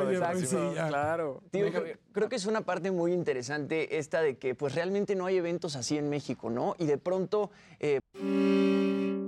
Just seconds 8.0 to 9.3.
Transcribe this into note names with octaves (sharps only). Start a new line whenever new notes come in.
G3 C#4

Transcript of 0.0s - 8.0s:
oye, exacto, pues sí, claro. Tío, creo, creo que es una parte muy interesante esta de que pues realmente no hay eventos así en México, ¿no? Y de pronto, eh,